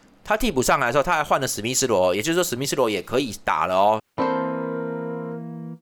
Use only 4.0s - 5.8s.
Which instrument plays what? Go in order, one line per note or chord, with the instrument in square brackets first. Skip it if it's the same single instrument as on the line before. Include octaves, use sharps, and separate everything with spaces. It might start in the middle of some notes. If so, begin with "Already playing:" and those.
[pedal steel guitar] E3 A#3 [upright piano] C4 B5 [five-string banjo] D4 A4 C5 [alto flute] A#4